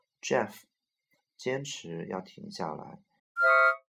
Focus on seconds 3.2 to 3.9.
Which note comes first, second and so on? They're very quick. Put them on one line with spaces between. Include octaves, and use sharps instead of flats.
F6 C5 E5 D#6 C#6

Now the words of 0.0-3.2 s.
：“Jeff，坚持要停下来。